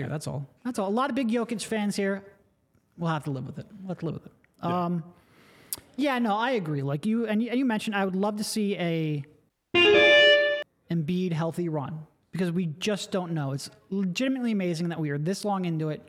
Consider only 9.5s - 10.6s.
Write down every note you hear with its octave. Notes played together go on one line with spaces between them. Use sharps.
F4
G#4
D5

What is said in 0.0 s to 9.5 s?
Yeah. That's all. That's all. A lot of big Jokic fans here. We'll have to live with it. We'll have to live with it. Yeah. Um, yeah, no, I agree. Like you and you, and you mentioned, I would love to see a